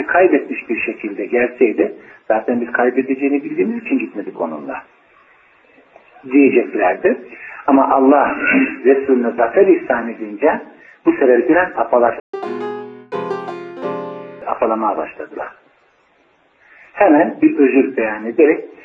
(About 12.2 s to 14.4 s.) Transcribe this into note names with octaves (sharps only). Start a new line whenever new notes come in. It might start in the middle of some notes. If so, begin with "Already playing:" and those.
G4
B2 G#3 F4
G#4
C3 F3 G#3 B4
G4
F4
C4
C3 F3 G#3 D4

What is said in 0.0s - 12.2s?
kaybetmiş bir şekilde gelseydi zaten biz kaybedeceğini bildiğimiz için gitmedik onunla. Diyeceklerdi. Ama Allah Resulüne zafer ihsan edince bu sefer biraz apalaş,